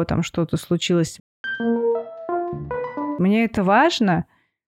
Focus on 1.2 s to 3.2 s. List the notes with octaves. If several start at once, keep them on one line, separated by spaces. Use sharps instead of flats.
G6
A#3
A#4
E5
F4
D2
B4
B5
D4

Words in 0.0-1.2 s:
там что-то случилось.